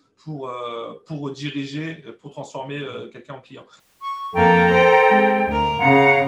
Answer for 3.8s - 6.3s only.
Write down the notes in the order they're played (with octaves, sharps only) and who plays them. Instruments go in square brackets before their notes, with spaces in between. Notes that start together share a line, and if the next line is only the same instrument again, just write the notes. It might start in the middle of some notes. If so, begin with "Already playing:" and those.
[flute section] C#6
[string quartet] F2 A#3 [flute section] A4 G5 A#5
[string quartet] A#4 C5
G#3 C4
D2 A#4
[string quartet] C#3 [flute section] F5 F#5 A#5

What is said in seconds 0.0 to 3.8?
pour, euh, pour diriger, pour transformer euh, quelqu'un en client.